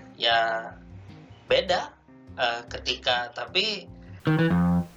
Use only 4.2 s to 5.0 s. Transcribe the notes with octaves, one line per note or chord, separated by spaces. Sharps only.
D#3
E3
F2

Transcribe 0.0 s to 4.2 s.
ya beda eh, ketika tapi